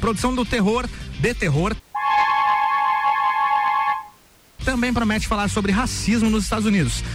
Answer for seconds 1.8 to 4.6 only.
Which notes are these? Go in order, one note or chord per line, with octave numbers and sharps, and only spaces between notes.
G#5 A5 C6 C#6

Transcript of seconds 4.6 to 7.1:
também promete falar sobre racismo nos Estados Unidos.